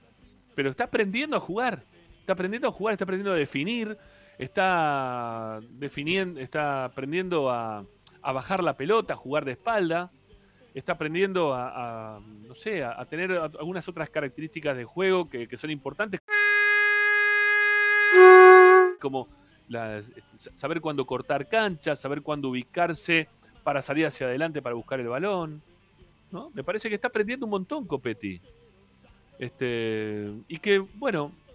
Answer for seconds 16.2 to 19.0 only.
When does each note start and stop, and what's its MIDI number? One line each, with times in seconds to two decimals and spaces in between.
16.31 18.93 68
18.13 18.83 66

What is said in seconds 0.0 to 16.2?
Pero está aprendiendo a jugar. Está aprendiendo a jugar, está aprendiendo a definir, está definiendo, está aprendiendo a, a bajar la pelota, a jugar de espalda está aprendiendo a, no sé, a, tener algunas otras características de juego que, son importantes,